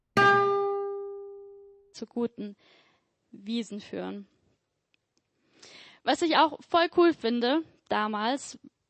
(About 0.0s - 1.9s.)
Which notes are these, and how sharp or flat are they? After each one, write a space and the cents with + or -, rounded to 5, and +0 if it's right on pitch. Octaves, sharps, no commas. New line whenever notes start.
G4 +35